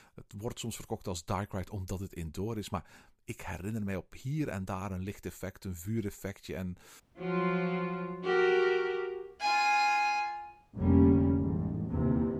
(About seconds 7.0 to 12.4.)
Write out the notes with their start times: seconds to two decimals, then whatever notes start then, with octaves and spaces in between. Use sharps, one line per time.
7.17 F3 F#3 F4
8.24 F#4 G4 A#4
9.40 F4 G#5
10.75 F1 D3 G3 A#3 C#4
11.36 A1 G#2
11.89 G1 D#2 C3 E3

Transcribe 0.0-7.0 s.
Het wordt soms verkocht als Dark Ride omdat het indoor is, maar ik herinner mij op hier en daar een lichteffect, een vuureffectje en